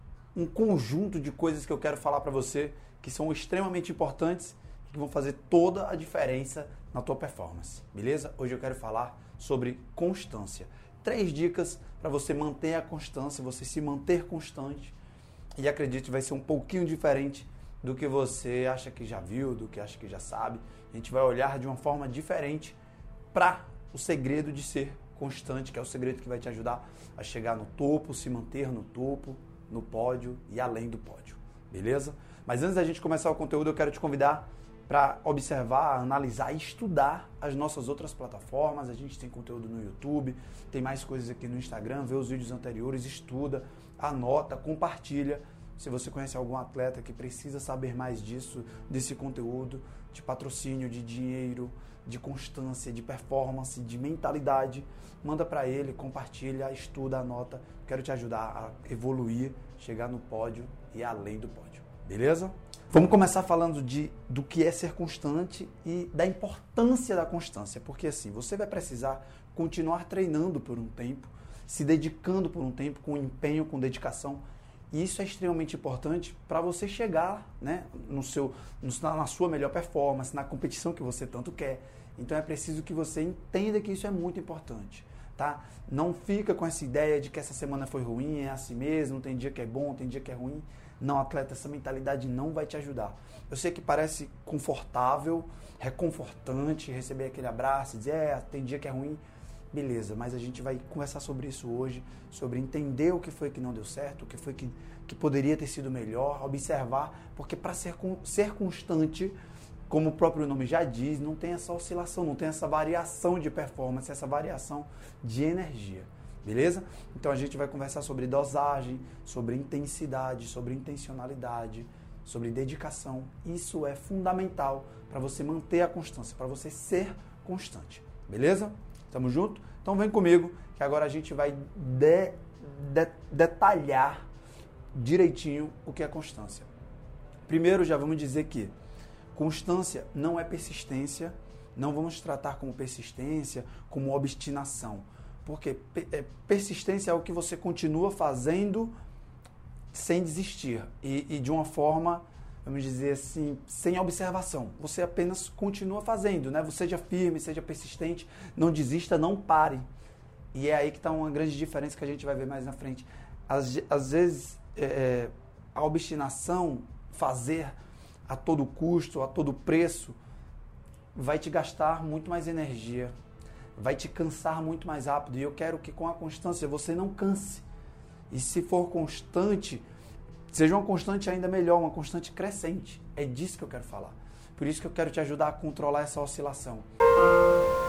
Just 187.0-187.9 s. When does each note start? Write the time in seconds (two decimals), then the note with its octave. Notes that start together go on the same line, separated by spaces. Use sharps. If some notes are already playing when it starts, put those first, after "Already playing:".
Already playing: A#4 C5 D5
187.17 F3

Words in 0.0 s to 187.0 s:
um conjunto de coisas que eu quero falar para você que são extremamente importantes e que vão fazer toda a diferença na tua performance, beleza? Hoje eu quero falar sobre constância. Três dicas para você manter a constância, você se manter constante. E acredite, vai ser um pouquinho diferente do que você acha que já viu, do que acha que já sabe. A gente vai olhar de uma forma diferente para o segredo de ser constante, que é o segredo que vai te ajudar a chegar no topo, se manter no topo, no pódio e além do pódio. Beleza? Mas antes da gente começar o conteúdo, eu quero te convidar para observar, analisar e estudar as nossas outras plataformas. A gente tem conteúdo no YouTube, tem mais coisas aqui no Instagram, vê os vídeos anteriores, estuda, anota, compartilha se você conhece algum atleta que precisa saber mais disso, desse conteúdo, de patrocínio, de dinheiro, de constância, de performance, de mentalidade, manda para ele, compartilha, estuda, anota. Quero te ajudar a evoluir, chegar no pódio e além do pódio. Beleza? Vamos começar falando de, do que é ser constante e da importância da constância, porque assim, você vai precisar continuar treinando por um tempo, se dedicando por um tempo, com empenho, com dedicação, e isso é extremamente importante para você chegar né, no seu, na sua melhor performance, na competição que você tanto quer. Então é preciso que você entenda que isso é muito importante. Tá? Não fica com essa ideia de que essa semana foi ruim, é assim mesmo, tem dia que é bom, tem dia que é ruim. Não, atleta, essa mentalidade não vai te ajudar. Eu sei que parece confortável, reconfortante receber aquele abraço, dizer, é, tem dia que é ruim, Beleza, mas a gente vai conversar sobre isso hoje, sobre entender o que foi que não deu certo, o que foi que, que poderia ter sido melhor, observar, porque para ser, ser constante, como o próprio nome já diz, não tem essa oscilação, não tem essa variação de performance, essa variação de energia. Beleza? Então a gente vai conversar sobre dosagem, sobre intensidade, sobre intencionalidade, sobre dedicação. Isso é fundamental para você manter a constância, para você ser constante. Beleza? Tamo junto? Então vem comigo que agora a gente vai de, de, detalhar direitinho o que é constância. Primeiro já vamos dizer que constância não é persistência, não vamos tratar como persistência, como obstinação. Porque é, persistência é o que você continua fazendo sem desistir e, e de uma forma vamos dizer assim, sem observação. Você apenas continua fazendo, né? Você seja firme, seja persistente, não desista, não pare. E é aí que está uma grande diferença que a gente vai ver mais na frente. Às, às vezes, é, é, a obstinação, fazer a todo custo, a todo preço, vai te gastar muito mais energia, vai te cansar muito mais rápido. E eu quero que com a constância você não canse. E se for constante, Seja uma constante ainda melhor, uma constante crescente. É disso que eu quero falar. Por isso que eu quero te ajudar a controlar essa oscilação,